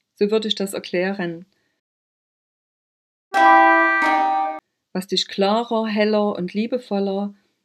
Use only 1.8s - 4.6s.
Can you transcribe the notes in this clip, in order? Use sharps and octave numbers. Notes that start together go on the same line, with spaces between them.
E4 G4 E5 G5
D#4 D5 G5